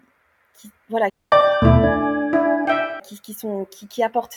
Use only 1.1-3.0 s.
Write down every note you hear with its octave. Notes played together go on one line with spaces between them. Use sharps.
D5 G5
D#2 B2 A3 E4
D4 G#5
E4
E5 G5